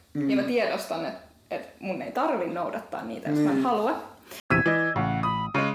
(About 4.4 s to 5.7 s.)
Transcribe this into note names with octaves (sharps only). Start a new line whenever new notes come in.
A#1 E2 C3 E6 G#6 B6 D#7
E3 D5 D#5
A1 C#3 F#5
B5 D#6
C#3 G#3 D#7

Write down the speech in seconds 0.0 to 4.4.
Mm. Ja mä tiedostan, että et mun ei tarvi noudattaa niitä, jos mm. mä en mm. halua.